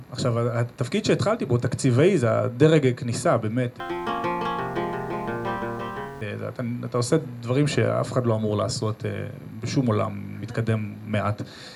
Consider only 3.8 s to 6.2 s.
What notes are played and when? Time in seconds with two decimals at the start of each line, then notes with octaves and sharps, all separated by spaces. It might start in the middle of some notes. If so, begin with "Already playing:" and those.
Already playing: C4 F4
3.89 F3
4.07 A#3 C#4
4.24 F3
4.41 A#3 C#4
4.59 C3
4.76 F3 G#3
4.93 C3
5.10 F3 G#3
5.27 A#2
5.45 G3 C4 G4
5.62 A#2
5.79 G3 C4 G4
5.96 C#3